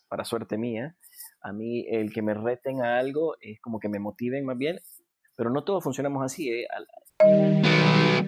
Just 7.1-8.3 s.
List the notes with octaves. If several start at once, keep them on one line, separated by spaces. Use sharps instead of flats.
D#3 G3 D#5
F#3 B3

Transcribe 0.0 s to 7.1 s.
para suerte mía, a mí el que me reten a algo es como que me motiven más bien, pero no todos funcionamos así. ¿eh?